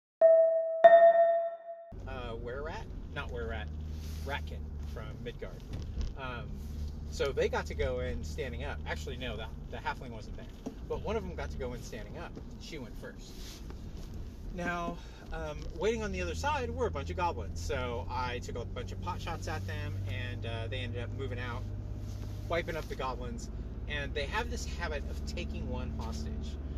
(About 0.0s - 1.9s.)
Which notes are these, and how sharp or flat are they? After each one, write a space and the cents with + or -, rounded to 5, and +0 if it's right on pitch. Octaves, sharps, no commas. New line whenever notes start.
E5 -15
E5 +30